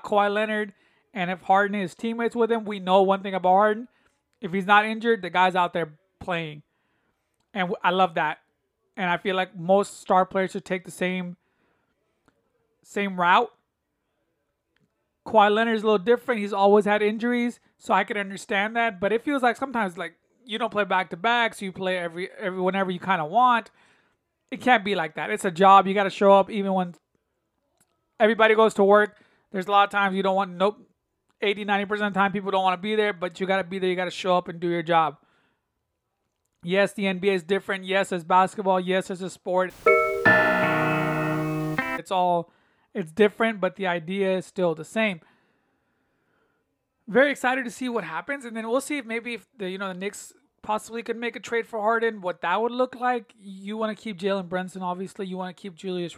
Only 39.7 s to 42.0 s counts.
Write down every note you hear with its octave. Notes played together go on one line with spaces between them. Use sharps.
G4 A#4 D#5 E6 C#7
B1 A6
D#3 F#4
C4 E4